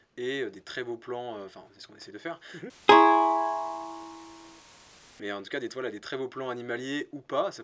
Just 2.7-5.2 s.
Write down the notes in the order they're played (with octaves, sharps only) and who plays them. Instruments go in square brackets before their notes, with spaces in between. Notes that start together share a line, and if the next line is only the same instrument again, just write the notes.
[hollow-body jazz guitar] E4 G#4 [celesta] A#5 C6 C#6